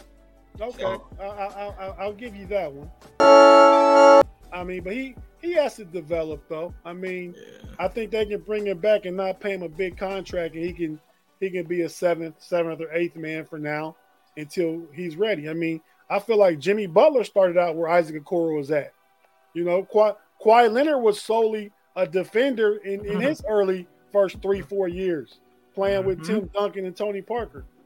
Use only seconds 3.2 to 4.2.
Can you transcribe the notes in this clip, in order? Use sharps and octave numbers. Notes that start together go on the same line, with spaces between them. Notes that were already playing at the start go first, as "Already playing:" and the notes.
Already playing: C#4 E4 A4 F6
D6
E6
F6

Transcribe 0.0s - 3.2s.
Okay, so, I, will give you that one.